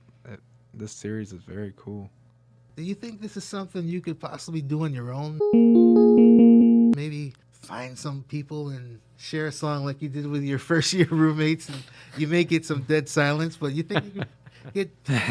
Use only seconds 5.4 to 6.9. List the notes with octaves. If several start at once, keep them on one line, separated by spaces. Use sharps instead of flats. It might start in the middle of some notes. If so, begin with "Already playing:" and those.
Already playing: G#4
A#3
F4
G#4
A#3
A#3
A#3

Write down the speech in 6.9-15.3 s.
Maybe find some people and share a song like you did with your first year roommates, and you may get some dead silence, but you think you could get